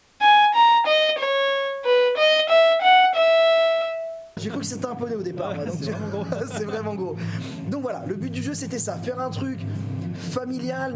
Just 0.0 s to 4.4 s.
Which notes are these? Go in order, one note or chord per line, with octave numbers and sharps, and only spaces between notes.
G#5
A#5
D#5
C#5
B4
D#5
E5
F#5
E5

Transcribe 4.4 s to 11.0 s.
j'ai cru que c'était un poney au départ. Ouais, c'est vraiment gros. c'est vraiment gros. Donc voilà, le but du jeu c'était ça, faire un truc familial